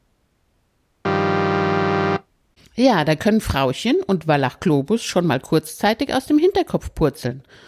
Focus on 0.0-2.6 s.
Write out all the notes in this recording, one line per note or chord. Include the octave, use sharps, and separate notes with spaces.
G2 D#3 F3 G3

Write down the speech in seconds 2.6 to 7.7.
Ja, da können Frauchen und Wallach Globus schon mal kurzzeitig aus dem Hinterkopf purzeln.